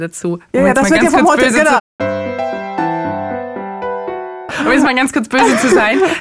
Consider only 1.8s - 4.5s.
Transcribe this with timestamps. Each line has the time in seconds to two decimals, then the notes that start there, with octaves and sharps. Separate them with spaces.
2.00 G2 C5 E5
2.26 B3
2.39 E5 G5
2.53 G3
2.78 E3 F#5 A5
3.04 G2
3.31 B3
3.56 G3
3.82 B4
4.07 F#4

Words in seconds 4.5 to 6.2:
Zu, um jetzt mal ganz kurz böse zu sein.